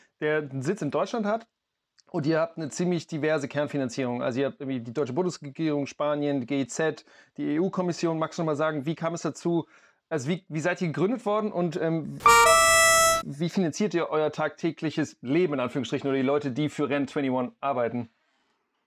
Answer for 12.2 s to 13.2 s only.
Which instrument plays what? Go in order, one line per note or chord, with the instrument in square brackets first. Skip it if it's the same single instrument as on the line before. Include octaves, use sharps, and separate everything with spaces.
[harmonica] A#4 [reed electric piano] D6
[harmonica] E5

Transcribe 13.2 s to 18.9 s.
wie finanziert ihr euer tagtägliches Leben in Anführungsstrichen oder die Leute, die für Rent 21 arbeiten?